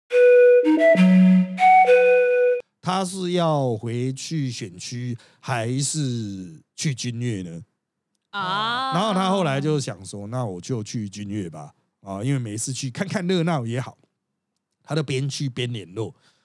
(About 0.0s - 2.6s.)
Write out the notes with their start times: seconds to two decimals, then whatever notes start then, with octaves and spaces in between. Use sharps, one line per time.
0.12 B4
0.64 D#4
0.79 E5
0.96 F#3
1.59 F#5
1.86 B4